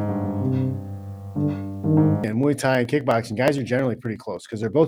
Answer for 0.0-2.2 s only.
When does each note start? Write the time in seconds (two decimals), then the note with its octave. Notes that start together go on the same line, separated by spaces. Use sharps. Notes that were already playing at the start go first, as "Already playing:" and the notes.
Already playing: G#2 D3
0.09 G2
0.24 G2
0.41 C3
1.36 G2 D3
1.84 G2 D#3
1.97 G#2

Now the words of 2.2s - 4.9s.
and Muay Thai and kickboxing, guys are generally pretty close because they're both